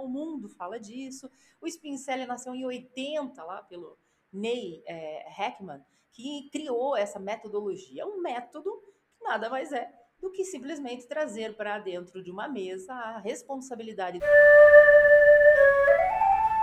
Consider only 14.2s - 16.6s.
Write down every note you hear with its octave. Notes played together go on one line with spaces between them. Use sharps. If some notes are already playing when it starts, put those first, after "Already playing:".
D5
C#5
E5
F#5
A5
G5
A5
A5